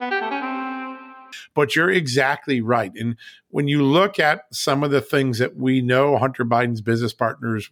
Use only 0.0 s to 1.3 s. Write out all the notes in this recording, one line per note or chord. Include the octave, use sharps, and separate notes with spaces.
B3
G4
A3
C#4
C4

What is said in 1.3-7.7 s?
but you're exactly right. And when you look at some of the things that we know Hunter Biden's business partners